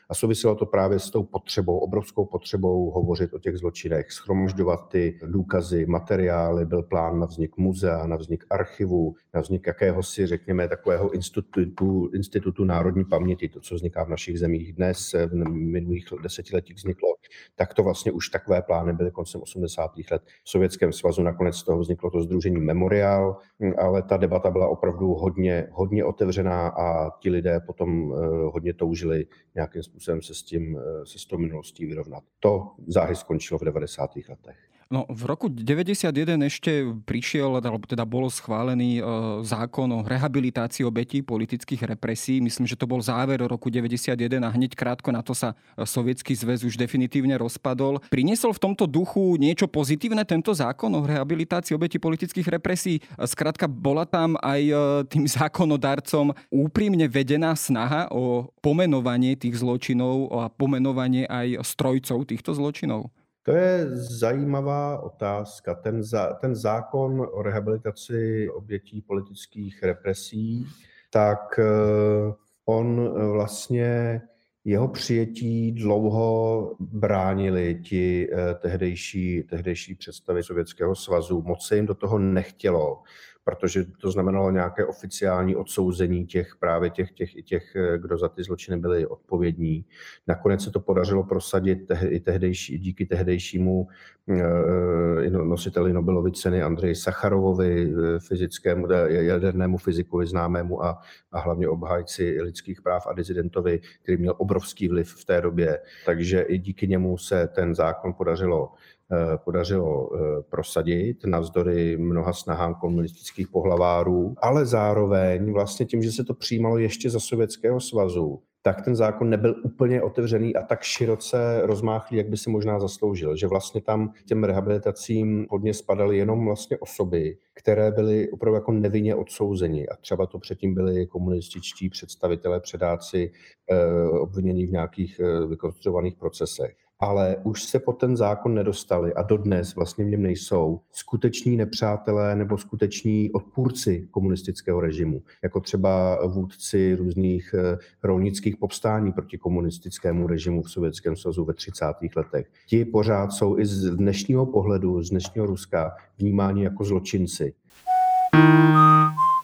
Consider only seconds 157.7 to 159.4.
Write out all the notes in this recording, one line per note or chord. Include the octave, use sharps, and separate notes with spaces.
F#5
D#3 E4
D#6
C6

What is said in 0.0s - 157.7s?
A souviselo to právě s tou potřebou, obrovskou potřebou hovořit o těch zločinech, schromažďovat ty důkazy, materiály, byl plán na vznik muzea, na vznik archivu, na vznik jakéhosi, řekněme, takového institutu, institutu národní paměti, to, co vzniká v našich zemích dnes, v minulých desetiletích vzniklo, tak to vlastně už takové plány byly koncem 80. let v Sovětském svazu. Nakonec z toho vzniklo to združení Memorial, ale ta debata byla opravdu hodně, hodně otevřená a ti lidé potom eh, hodně toužili nějakým způsobem se s tím, eh, se s tou minulostí vyrovnat. To záhy skončilo v 90. letech. No, v roku 91 ešte prišiel, alebo teda bol schválený e, zákon o rehabilitácii obetí politických represí. Myslím, že to bol záver roku 91 a hneď krátko na to sa e, Sovietský zväz už definitívne rozpadol. Priniesol v tomto duchu niečo pozitívne tento zákon o rehabilitácii obetí politických represí? Skrátka, bola tam aj e, tým zákonodarcom úprimne vedená snaha o pomenovanie tých zločinov a pomenovanie aj strojcov týchto zločinov? To je zajímavá otázka. Ten, za, ten zákon o rehabilitaci obětí politických represí, tak eh, on vlastně jeho přijetí dlouho bránili ti eh, tehdejší, tehdejší představy Sovětského svazu. Moc se jim do toho nechtělo protože to znamenalo nějaké oficiální odsouzení těch právě těch, těch, těch, kdo za ty zločiny byli odpovědní. Nakonec se to podařilo prosadit i tehdejší, díky tehdejšímu eh, nositeli Nobelovy ceny Andreji Sacharovovi, eh, fyzickému, jadernému fyzikovi známému a, a hlavně obhájci lidských práv a dizidentovi, který měl obrovský vliv v té době. Takže i díky němu se ten zákon podařilo Eh, podařilo eh, prosadit navzdory mnoha snahám komunistických pohlavárů, ale zároveň vlastně tím, že se to přijímalo ještě za Sovětského svazu, tak ten zákon nebyl úplně otevřený a tak široce rozmáchlý, jak by si možná zasloužil. Že vlastně tam těm rehabilitacím hodně spadaly jenom vlastně osoby, které byly opravdu jako nevinně odsouzeni. A třeba to předtím byli komunističtí představitelé, předáci eh, obvinění v nějakých vykonstruovaných procesech ale už se po ten zákon nedostali a dodnes vlastně v něm nejsou skuteční nepřátelé nebo skuteční odpůrci komunistického režimu, jako třeba vůdci různých eh, rolnických povstání proti komunistickému režimu v Sovětském svazu ve 30. letech. Ti pořád jsou i z dnešního pohledu, z dnešního Ruska vnímáni jako zločinci.